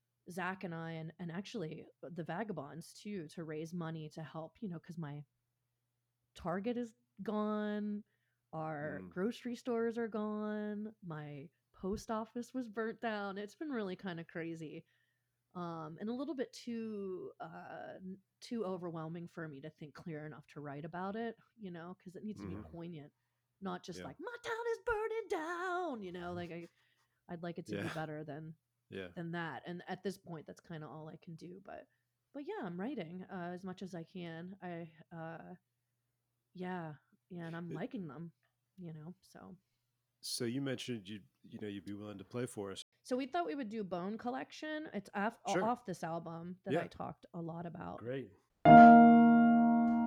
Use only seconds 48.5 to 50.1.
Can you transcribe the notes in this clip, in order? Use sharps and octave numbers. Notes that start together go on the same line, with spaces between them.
D#3 A#3 F5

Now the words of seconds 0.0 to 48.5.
Zach and I, and, and actually the Vagabonds too, to raise money to help, you know, because my Target is gone, our Mm. grocery stores are gone, my post office was burnt down. It's been really kind of crazy. Um, and a little bit too uh, too overwhelming for me to think clear enough to write about it, you know, because it needs to be poignant, not just Yeah. like my town is burning down, you know. Like I, I'd like it to be better than Yeah. than that and at this point that's kind of all i can do but but yeah i'm writing uh, as much as i can i uh yeah yeah and i'm liking them you know so So you mentioned you you know you'd be willing to play for us. So we thought we would do bone collection it's off, Sure. off this album that Yeah. i talked a lot about great,